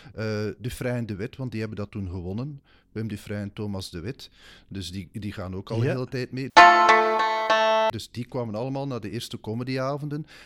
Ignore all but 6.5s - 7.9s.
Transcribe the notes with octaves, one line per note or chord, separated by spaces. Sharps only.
A3 F4 A4
A3
A3
A3